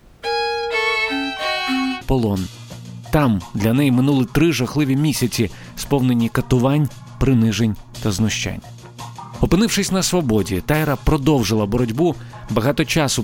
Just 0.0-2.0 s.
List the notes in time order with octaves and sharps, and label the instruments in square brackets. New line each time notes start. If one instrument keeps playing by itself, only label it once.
[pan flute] A#4 [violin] G#5
[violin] A4 C#6 [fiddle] E5
[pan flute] C#4 [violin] G5
[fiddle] F#4 C#6 [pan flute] D#5
[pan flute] C4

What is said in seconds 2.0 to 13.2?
полон. Там для неї минули три жахливі місяці, сповнені катувань, принижень та знущань. Опинившись на свободі, Тайра продовжила боротьбу, багато часу